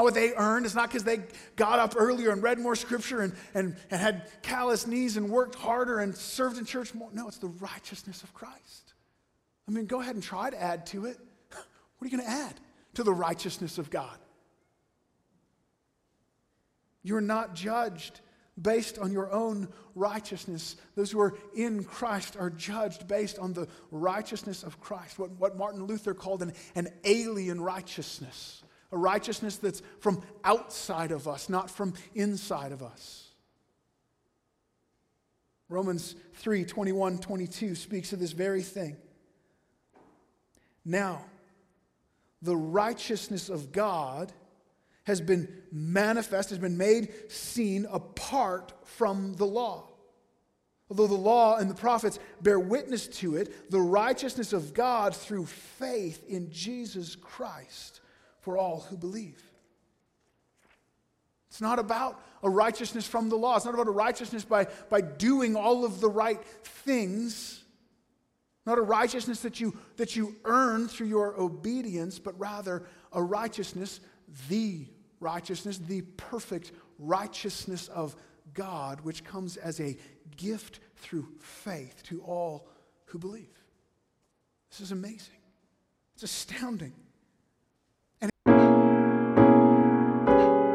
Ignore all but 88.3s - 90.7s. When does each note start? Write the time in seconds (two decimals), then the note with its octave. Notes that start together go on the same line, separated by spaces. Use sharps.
88.46 B2 A#3 C#4 E4 G#4
89.37 B2 A#3 C#4 E4 G#4
90.27 G3 C#4 G#4 B4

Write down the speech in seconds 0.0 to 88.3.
what they earned. It's not because they got up earlier and read more scripture and, and, and had callous knees and worked harder and served in church more. No, it's the righteousness of Christ. I mean, go ahead and try to add to it. What are you going to add to the righteousness of God? You're not judged based on your own righteousness. Those who are in Christ are judged based on the righteousness of Christ, what, what Martin Luther called an, an alien righteousness a righteousness that's from outside of us, not from inside of us. Romans 3 21, 22 speaks of this very thing. Now, the righteousness of God has been manifest, has been made seen apart from the law. Although the law and the prophets bear witness to it, the righteousness of God through faith in Jesus Christ for all who believe. It's not about a righteousness from the law. It's not about a righteousness by, by doing all of the right things. Not a righteousness that you, that you earn through your obedience, but rather a righteousness, the righteousness, the perfect righteousness of God, which comes as a gift through faith to all who believe. This is amazing. It's astounding. And